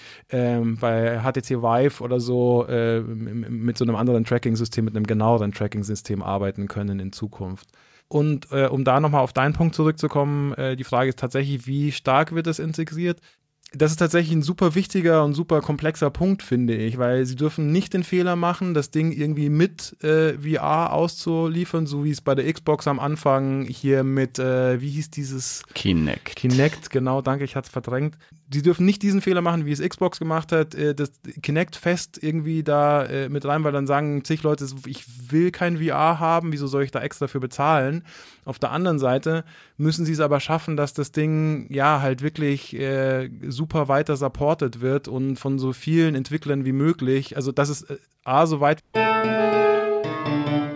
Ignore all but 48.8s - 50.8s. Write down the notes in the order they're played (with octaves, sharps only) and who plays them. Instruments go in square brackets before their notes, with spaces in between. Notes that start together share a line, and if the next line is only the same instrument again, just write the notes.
[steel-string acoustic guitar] A3 [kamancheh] A4
[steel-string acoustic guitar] A3
[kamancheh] G#4
[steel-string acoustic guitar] A3
D#3
D3
D3